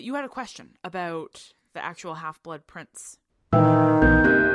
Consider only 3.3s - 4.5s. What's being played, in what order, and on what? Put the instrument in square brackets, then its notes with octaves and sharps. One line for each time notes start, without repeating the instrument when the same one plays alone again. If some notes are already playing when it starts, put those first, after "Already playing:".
[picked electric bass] A#2 [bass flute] D#3 [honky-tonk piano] E3 [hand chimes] B4 G5 E6
[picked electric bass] A#1 E3 [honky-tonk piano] B3 [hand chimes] G6
[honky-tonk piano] F#1 [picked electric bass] C4 [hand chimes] G4 F#6 G6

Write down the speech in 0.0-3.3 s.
you had a question about the actual Half Blood Prince